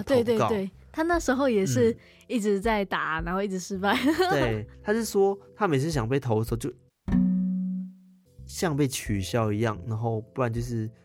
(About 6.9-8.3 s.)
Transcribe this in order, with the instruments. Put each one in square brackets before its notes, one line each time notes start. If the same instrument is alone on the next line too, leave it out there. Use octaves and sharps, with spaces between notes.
[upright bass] F#3 B3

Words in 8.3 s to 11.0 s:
像被取消一样，然后不然就是。